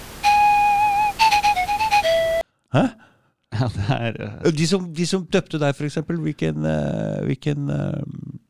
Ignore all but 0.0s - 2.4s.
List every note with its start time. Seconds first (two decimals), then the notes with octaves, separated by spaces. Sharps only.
0.24 G#5
1.19 A5
1.31 G#5
1.43 G#5
1.55 F#5
1.67 G#5
1.79 A5
1.91 G#5
2.03 E5